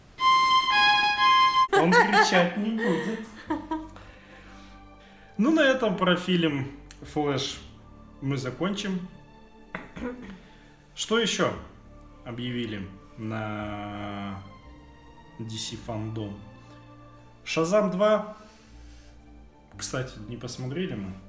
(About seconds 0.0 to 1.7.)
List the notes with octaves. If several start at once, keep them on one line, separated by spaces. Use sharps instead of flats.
C6
G#5
C6